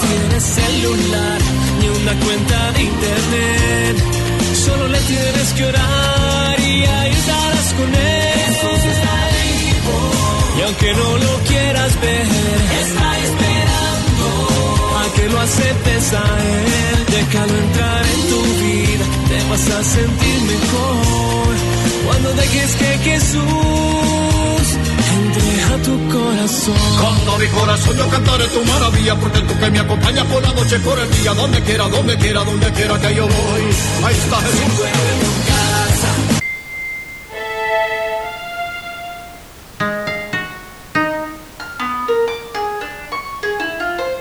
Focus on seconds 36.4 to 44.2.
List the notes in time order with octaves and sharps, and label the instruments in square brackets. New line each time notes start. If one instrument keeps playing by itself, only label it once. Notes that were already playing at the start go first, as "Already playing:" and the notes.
[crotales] C7
[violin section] A4 E5
F5
[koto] G#3
F5
F#4
D#4
[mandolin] F6
B3
A#4
D6
G#4
D4
C#6
G#4
E4
F4
C5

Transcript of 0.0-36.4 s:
tienes celular ni una cuenta de internet. Solo le tienes que orar y ahí estarás con él. Jesús está vivo. Y aunque no lo quieras ver, está esperando a que lo aceptes a él. Déjalo entrar en tu vida, te vas a sentir mejor. Cuando dejes que Jesús tu corazón. Con mi corazón yo cantaré tu maravilla porque tú que me acompañas por la noche, por el día, donde quiera, donde quiera, donde quiera que yo voy. Ahí está Jesús. en tu casa,